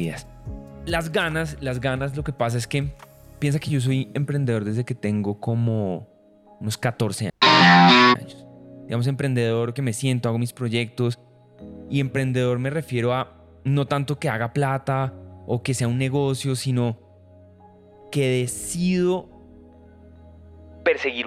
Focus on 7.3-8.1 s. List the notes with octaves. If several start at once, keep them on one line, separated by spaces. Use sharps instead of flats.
C3 D#4
F2
B2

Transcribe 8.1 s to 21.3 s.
años. Digamos, emprendedor que me siento, hago mis proyectos y emprendedor me refiero a no tanto que haga plata o que sea un negocio, sino que decido perseguir